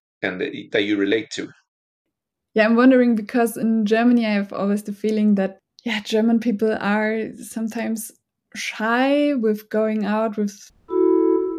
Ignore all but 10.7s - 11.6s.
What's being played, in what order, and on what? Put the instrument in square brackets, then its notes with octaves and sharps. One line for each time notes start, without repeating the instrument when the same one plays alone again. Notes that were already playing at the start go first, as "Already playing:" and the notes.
[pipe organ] E4 A4 [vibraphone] F#4